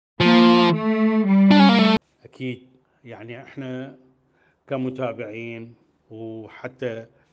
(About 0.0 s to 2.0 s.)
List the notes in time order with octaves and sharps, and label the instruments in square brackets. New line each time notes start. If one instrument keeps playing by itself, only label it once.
[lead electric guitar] F3 [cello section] A#3
[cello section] A3
G3
[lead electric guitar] D4
C#4
A#3
A3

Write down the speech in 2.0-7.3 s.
أكيد يعني إحنا كمتابعين وحتى